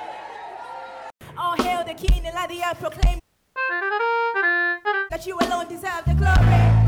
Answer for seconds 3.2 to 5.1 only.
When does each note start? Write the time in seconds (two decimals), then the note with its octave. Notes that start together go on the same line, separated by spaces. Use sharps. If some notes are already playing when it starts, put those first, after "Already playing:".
3.57 C5
3.70 F4
3.81 G4
3.91 G#4
4.00 A#4
4.35 G4
4.43 F4
4.85 G#4
4.93 G4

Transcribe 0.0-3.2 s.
Oh, hail the king and let the earth proclaim